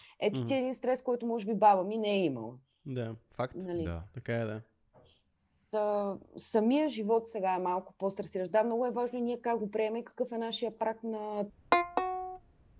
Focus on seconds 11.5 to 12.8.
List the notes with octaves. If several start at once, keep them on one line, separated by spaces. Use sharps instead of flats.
F4
F#4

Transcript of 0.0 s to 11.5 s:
Ето Мгм. ти е един стрес, който може би баба ми не е имала. Да, факт. Нали? Да. Така е, да. Та, самия живот сега е малко по-стресиращ. Да, много е важно и ние как го приемем и какъв е нашия прак на